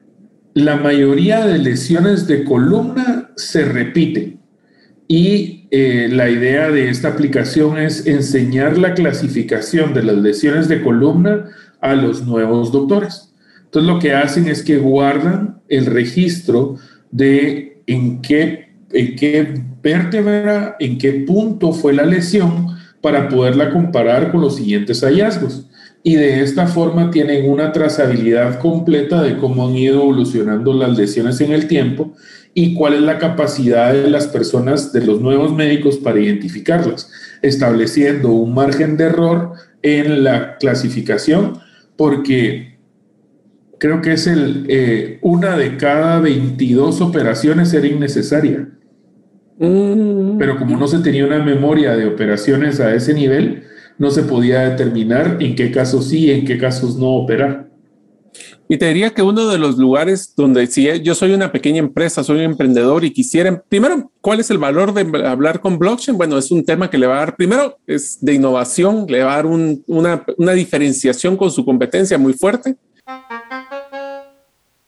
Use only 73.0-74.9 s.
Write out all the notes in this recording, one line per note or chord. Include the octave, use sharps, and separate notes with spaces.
C4
A#3
C4
C#4
C#4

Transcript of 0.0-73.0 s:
la mayoría de lesiones de columna se repiten y eh, la idea de esta aplicación es enseñar la clasificación de las lesiones de columna a los nuevos doctores. Entonces lo que hacen es que guardan el registro de en qué, en qué vértebra, en qué punto fue la lesión para poderla comparar con los siguientes hallazgos. Y de esta forma tienen una trazabilidad completa de cómo han ido evolucionando las lesiones en el tiempo y cuál es la capacidad de las personas, de los nuevos médicos para identificarlas, estableciendo un margen de error en la clasificación, porque creo que es el, eh, una de cada 22 operaciones era innecesaria. Mm. Pero como no se tenía una memoria de operaciones a ese nivel, no se podía determinar en qué casos sí y en qué casos no operar. Y te diría que uno de los lugares donde si yo soy una pequeña empresa, soy un emprendedor y quisiera, primero, ¿cuál es el valor de hablar con blockchain? Bueno, es un tema que le va a dar, primero, es de innovación, le va a dar una, una diferenciación con su competencia muy fuerte.